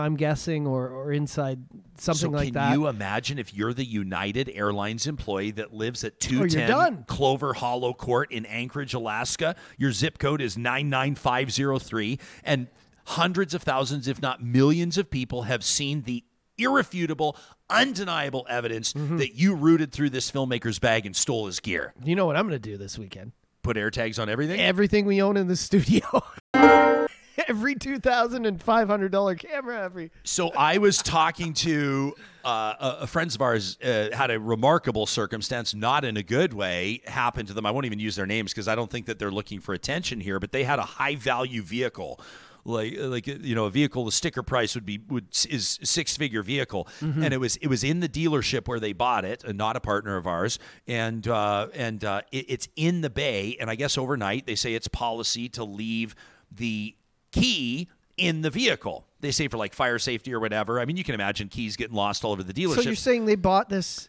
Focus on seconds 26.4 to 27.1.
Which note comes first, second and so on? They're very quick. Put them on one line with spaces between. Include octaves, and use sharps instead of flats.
C4 D4 A#4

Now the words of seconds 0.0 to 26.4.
I'm guessing, or or inside something so like that. can you imagine if you're the United Airlines employee that lives at Oh, you're done. Clover Hollow Court in Anchorage, Alaska? Your zip code is 99503 and hundreds of thousands if not millions of people have seen the irrefutable, undeniable evidence Mm-hmm. that that you rooted through this filmmaker's bag and stole his gear. you know what I'm going to do this weekend? Put AirTags on everything? Everything we own in the studio.